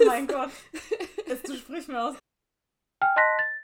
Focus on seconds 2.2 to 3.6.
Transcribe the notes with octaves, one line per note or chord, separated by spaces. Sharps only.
G5 G#5 F6
D#5 A5 C6 F#6 A#6 B6
A6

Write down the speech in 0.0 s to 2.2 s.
mein Gott. Du, sprichst mir aus,